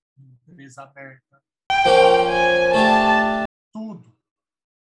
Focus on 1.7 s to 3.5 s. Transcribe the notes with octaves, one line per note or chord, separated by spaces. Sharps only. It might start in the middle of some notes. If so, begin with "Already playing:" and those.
Already playing: G5
F3 A#3 C#4
G#5
A3 D4 G4 A5